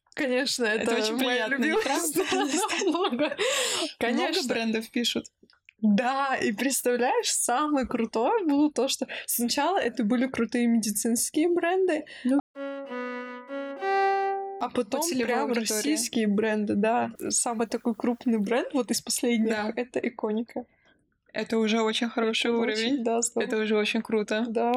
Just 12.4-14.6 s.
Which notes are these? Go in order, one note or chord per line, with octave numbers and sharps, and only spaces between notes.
C#4
B3
C#4
G4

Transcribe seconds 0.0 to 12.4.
Конечно, это, Это очень моя приятно, любимая не правда? сторона блога. Много Конечно. брендов пишут. Да, и представляешь, самое крутое было то, что сначала это были крутые медицинские бренды, Ну,